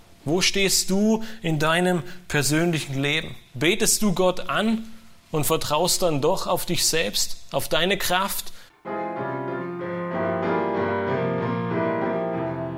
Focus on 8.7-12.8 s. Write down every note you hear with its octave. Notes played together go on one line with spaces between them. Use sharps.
E3 G#3 C4 F4 G#4
C3 G3 C#4 F4
F3 C4 F4
G#2 F3 C4
G2 F3 A#3 E4 G4
E3 G3 A#3 F4 G#4
G2 G3 A#3
C3 F3 A#3
A#2 F3 A#3
G#2 E3 G3 A#3 E4
F3 A#3 E4 G4
F2 C3 E3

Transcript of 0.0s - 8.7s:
Wo stehst du in deinem persönlichen Leben? Betest du Gott an und vertraust dann doch auf dich selbst, auf deine Kraft